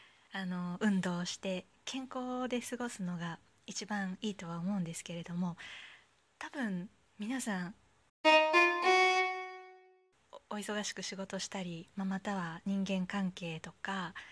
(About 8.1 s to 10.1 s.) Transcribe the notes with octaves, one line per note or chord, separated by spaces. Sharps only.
D#4
F4
F#4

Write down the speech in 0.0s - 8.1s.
あの運動して健康で過ごすのが一番いいとは思うんですけれども。多分皆さん